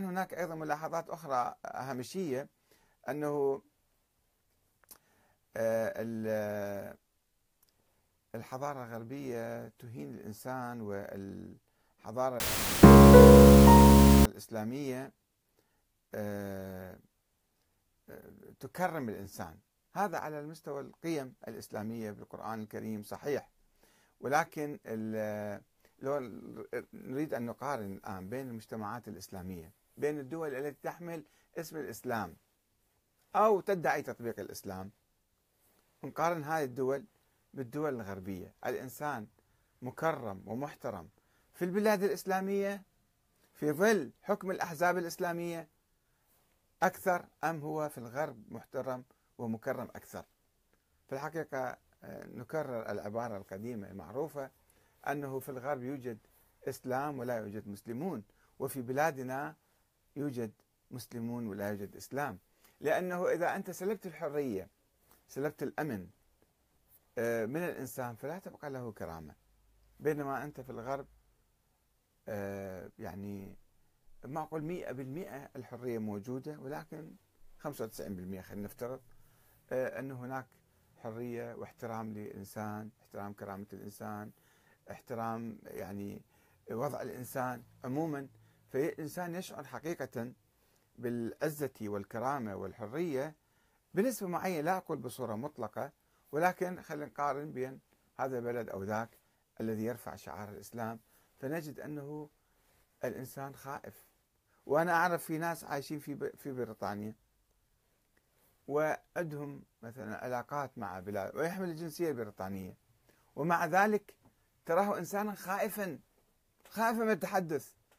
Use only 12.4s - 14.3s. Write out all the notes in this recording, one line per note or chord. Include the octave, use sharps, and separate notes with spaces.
C#2
B4
A#5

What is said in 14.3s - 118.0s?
الإسلامية آه، تكرم الإنسان. هذا على المستوى القيم الإسلامية بالقرآن الكريم صحيح. ولكن لو نريد أن نقارن الآن بين المجتمعات الإسلامية بين الدول التي تحمل اسم الإسلام أو تدعي تطبيق الإسلام. نقارن هذه الدول بالدول الغربية. الإنسان مكرم ومحترم في البلاد الإسلامية في ظل حكم الأحزاب الإسلامية أكثر أم هو في الغرب محترم ومكرم أكثر. في الحقيقة آه، نكرر العبارة القديمة المعروفة أنه في الغرب يوجد إسلام ولا يوجد مسلمون. وفي بلادنا يوجد مسلمون ولا يوجد إسلام. لأنه إذا أنت سلبت الحرية سلبت الأمن آه، من الإنسان فلا تبقى له كرامة. بينما أنت في الغرب آه، يعني ما أقول مئة بالمئة الحرية موجودة ولكن 95% خلينا نفترض آه، أن هناك حرية واحترام للإنسان احترام كرامة الإنسان احترام يعني وضع الإنسان عموما فالإنسان يشعر حقيقة بالعزة والكرامة والحرية بنسبة معينة لا أقول بصورة مطلقة ولكن خلينا نقارن بين هذا البلد أو ذاك الذي يرفع شعار الإسلام فنجد أنه الإنسان خائف. وأنا أعرف في ناس عايشين في في بريطانيا وعندهم مثلا علاقات مع بلاد ويحمل الجنسية البريطانية. ومع ذلك تراه إنسانا خائفا خائفا من التحدث.